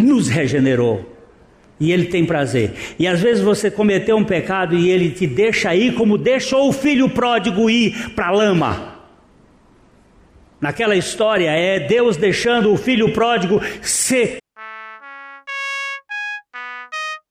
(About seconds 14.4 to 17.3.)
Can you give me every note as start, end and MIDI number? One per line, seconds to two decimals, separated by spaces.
14.57 14.96 57
15.01 15.38 61
15.48 15.95 73
16.10 16.36 80
16.54 16.84 59
16.92 17.14 75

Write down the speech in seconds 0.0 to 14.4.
nos regenerou. E ele tem prazer. E às vezes você cometeu um pecado e ele te deixa ir como deixou o filho pródigo ir para a lama. Naquela história é Deus deixando o filho pródigo se